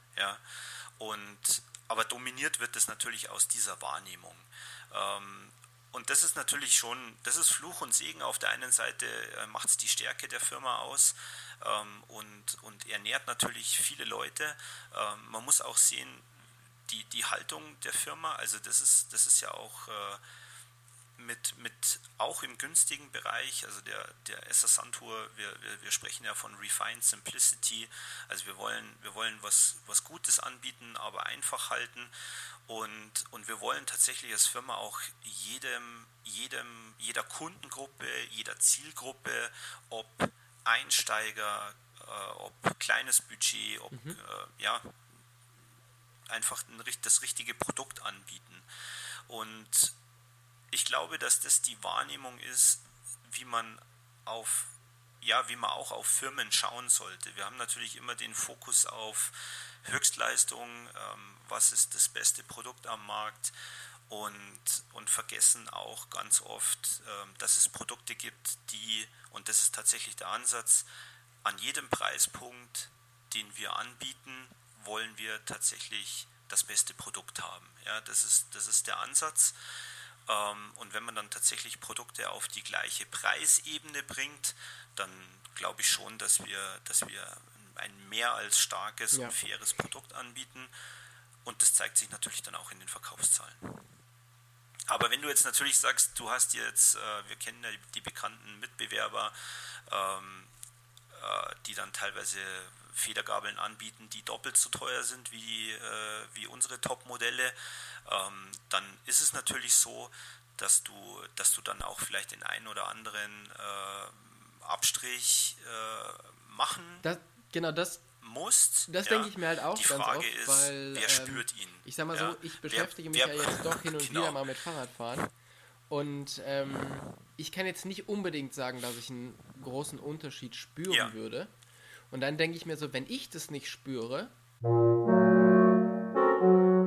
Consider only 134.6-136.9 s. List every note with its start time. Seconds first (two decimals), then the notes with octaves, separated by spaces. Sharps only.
134.62 A#2
135.06 A#2 F#3 A3 F#4
136.15 C4 C#4 F#4 A4 A#4
136.40 F#3 F#4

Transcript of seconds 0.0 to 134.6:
Ja? Und, aber dominiert wird es natürlich aus dieser Wahrnehmung. Ähm, und das ist natürlich schon, das ist Fluch und Segen. Auf der einen Seite äh, macht es die Stärke der Firma aus ähm, und, und ernährt natürlich viele Leute. Ähm, man muss auch sehen, die, die Haltung der Firma, also das ist, das ist ja auch äh, mit, mit auch im günstigen Bereich, also der, der Esser Santur, wir, wir, wir sprechen ja von Refined Simplicity, also wir wollen, wir wollen was, was Gutes anbieten, aber einfach halten und, und wir wollen tatsächlich als Firma auch jedem, jedem, jeder Kundengruppe, jeder Zielgruppe, ob Einsteiger, äh, ob kleines Budget, ob mhm. äh, ja, einfach ein, das richtige Produkt anbieten. Und ich glaube, dass das die Wahrnehmung ist, wie man auf ja, wie man auch auf Firmen schauen sollte. Wir haben natürlich immer den Fokus auf Höchstleistung, ähm, was ist das beste Produkt am Markt und, und vergessen auch ganz oft, ähm, dass es Produkte gibt, die, und das ist tatsächlich der Ansatz, an jedem Preispunkt, den wir anbieten, wollen wir tatsächlich das beste Produkt haben. Ja, das ist, das ist der Ansatz. Ähm, und wenn man dann tatsächlich Produkte auf die gleiche Preisebene bringt, dann glaube ich schon, dass wir, dass wir ein mehr als starkes ja. und faires Produkt anbieten. Und das zeigt sich natürlich dann auch in den Verkaufszahlen. Aber wenn du jetzt natürlich sagst, du hast jetzt, äh, wir kennen ja die, bekannten Mitbewerber, ähm, äh, die dann teilweise Federgabeln anbieten, die doppelt so teuer sind wie, äh, wie unsere Top-Modelle, ähm, dann ist es natürlich so, dass du, dass du dann auch vielleicht den einen oder anderen äh, Abstrich äh, machen das, genau das musst. Das ja. denke ich mir halt auch Die ganz Frage oft, ist, weil, wer ähm, spürt ihn? Ich sag mal ja. so, ich beschäftige wer, mich wer, ja jetzt doch hin und genau. wieder mal mit Fahrradfahren. Und ähm, ich kann jetzt nicht unbedingt sagen, dass ich einen großen Unterschied spüren ja. würde. Und dann denke ich mir so, wenn ich das nicht spüre,